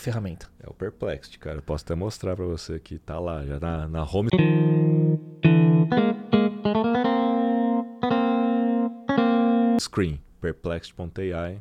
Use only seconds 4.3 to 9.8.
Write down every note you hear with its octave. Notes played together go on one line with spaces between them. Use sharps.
F#3
D#3 F3
D3 E3
B3
G#3 A#3
G#3 A#3
G#3
A3
A#3
B3
A#3 C4
B3
A#3 C4
C#4
A#3 C4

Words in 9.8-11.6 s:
screen. Perplexed.ai.